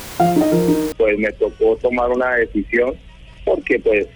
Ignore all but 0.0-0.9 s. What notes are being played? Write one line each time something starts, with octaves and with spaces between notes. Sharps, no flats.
F3 F5
D#4 D#5
F3 A#4
D#4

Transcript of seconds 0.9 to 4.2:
pues me tocó tomar una decisión porque pues